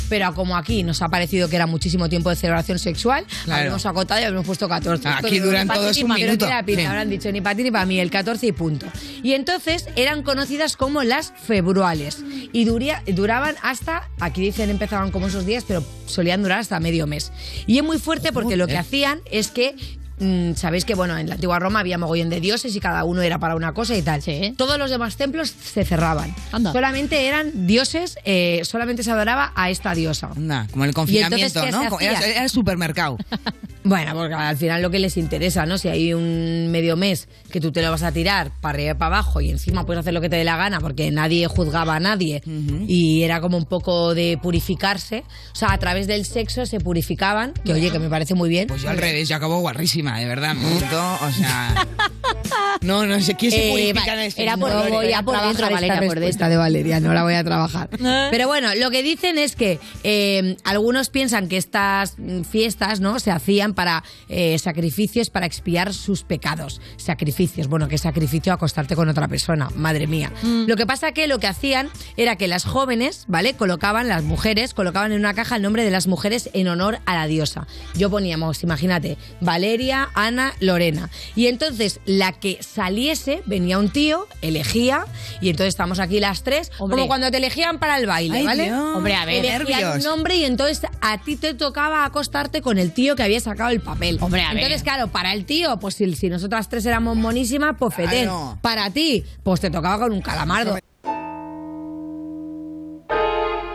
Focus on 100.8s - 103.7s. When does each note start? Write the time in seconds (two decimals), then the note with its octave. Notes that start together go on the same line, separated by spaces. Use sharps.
101.04 E2 D#4 A5
103.10 F1 F4 G#4 A4 D#5 G6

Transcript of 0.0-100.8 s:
Pero como aquí nos ha parecido que era muchísimo tiempo de celebración sexual, Claro. habíamos acotado y habíamos puesto 14. Aquí Esto duran ti todos un pa' no minuto. Sí. habrán dicho ni para ti ni para mí, el 14 y punto. Y entonces eran conocidas como las februales y duría- duraban hasta, aquí dicen empezaban como esos días, pero solían durar hasta medio mes. Y es muy fuerte porque lo que hacían es que mm, Sabéis que, bueno, en la antigua Roma había mogollón de dioses y cada uno era para una cosa y tal. Todos los demás templos se cerraban. Solamente eran dioses, eh, solamente se adoraba a esta diosa. Anda, como el Y entonces, confinamiento, ¿qué ¿no? Era, el supermercado. Bueno, porque al final lo que les interesa, ¿no? Si hay un medio mes que tú te lo vas a tirar para arriba y para abajo y encima puedes hacer lo que te dé la gana porque nadie juzgaba a nadie y era como un poco de purificarse. O sea, a través del sexo se purificaban, que oye, que me parece muy bien. Pues yo al revés, yo acabo guarrísima, de verdad. Gustó, o sea... No, no sé, ¿quién se Eh, en este era por, mundo? voy a por trabajar dentro, esta Valeria, por respuesta dentro. de Valeria, no la voy a trabajar. Pero bueno, lo que dicen es que eh, algunos piensan que estas mm, fiestas no se hacían para eh, sacrificios para expiar sus pecados. Sacrificios, bueno, ¿qué sacrificio acostarte con otra persona? Madre mía. Lo que pasa que lo que hacían era que las jóvenes, ¿vale? Colocaban, las mujeres, colocaban en una caja el nombre de las mujeres en honor a la diosa. Yo poníamos, imagínate, Valeria, Ana, Lorena. Y entonces la que saliese, venía un tío, elegía, y entonces estamos aquí las tres, Hombre. como cuando te elegían para el baile, Ay, ¿vale? Dios. Hombre, a ver. Elegían un nombre y entonces a ti te tocaba acostarte con el tío que había sacado el papel. Hombre, a ver. entonces, claro, para el tío, pues si, si nosotras tres éramos monísimas, pues. Claro. Para ti, pues te tocaba con un calamardo.